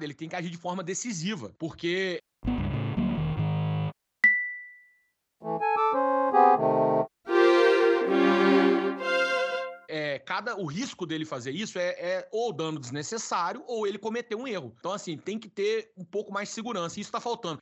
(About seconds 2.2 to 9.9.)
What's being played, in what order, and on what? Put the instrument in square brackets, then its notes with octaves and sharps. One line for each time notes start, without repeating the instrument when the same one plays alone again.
[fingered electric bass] G#1 B3
C#2 G2
A2 C#3
D2 F#3 G3 A#3
E1 D#3
G#2 D#3
[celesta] B6
[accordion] E3 A3
A4 G#5
A4 D6 E6
C#4 C5
B3 C4 G4 G#4
C3 D#3 A3
[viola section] F4 G4 A#4 C5
G3 C#4 F4 G4
C5 F5